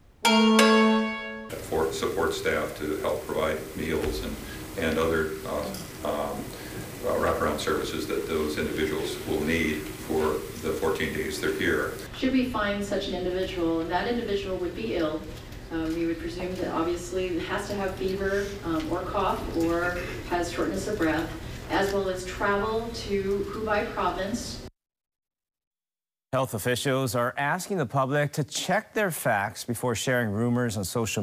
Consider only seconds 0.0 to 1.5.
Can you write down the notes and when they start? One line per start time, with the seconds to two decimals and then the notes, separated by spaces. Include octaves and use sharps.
0.25 A3 A#4
0.59 C#5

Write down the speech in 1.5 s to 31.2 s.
for support staff to help provide meals and, and other uh, um, uh, wraparound services that those individuals will need for the 14 days they're here. Should we find such an individual, and that individual would be ill, um, we would presume that obviously has to have fever um, or cough or has shortness of breath, as well as travel to Hubei province. Health officials are asking the public to check their facts before sharing rumors on social